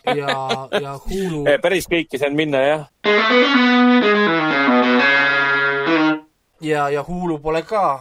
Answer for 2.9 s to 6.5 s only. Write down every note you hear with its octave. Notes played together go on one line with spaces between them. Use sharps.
G#3
A3
B3
C#4
B3
G#3
G#3
E3
D#3
C#3
B2
B2
C#3
E3
D#3